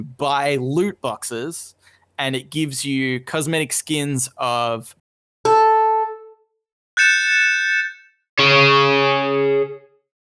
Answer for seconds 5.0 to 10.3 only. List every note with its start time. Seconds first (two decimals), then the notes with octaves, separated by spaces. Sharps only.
5.45 A4
6.97 F#6 G6 A6 C#7 E7
8.39 G#4 C#5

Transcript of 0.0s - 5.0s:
buy loot boxes and it gives you cosmetic skins of